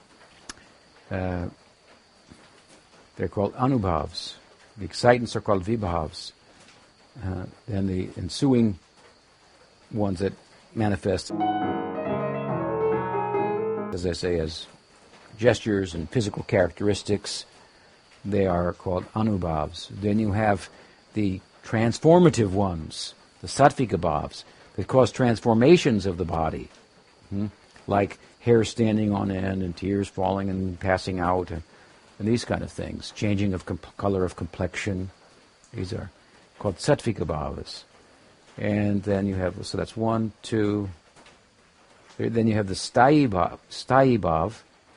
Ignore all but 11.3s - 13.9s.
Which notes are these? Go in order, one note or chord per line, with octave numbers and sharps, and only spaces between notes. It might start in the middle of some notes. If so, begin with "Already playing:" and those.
Already playing: G#2 E3 G#3
F#5
F#2 E3 G#3
D#5
F#2 C#3 G#3 E5
D#5
E5
E2 B2 F#3 D#5
C#5
A4
A4
B2 F#3 F#4
G#4
A2 E3 G#3 G#4
A4
G#3